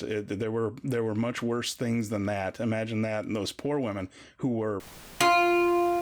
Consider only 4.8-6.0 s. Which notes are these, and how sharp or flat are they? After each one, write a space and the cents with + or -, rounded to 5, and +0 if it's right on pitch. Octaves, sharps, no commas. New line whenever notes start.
F4 -5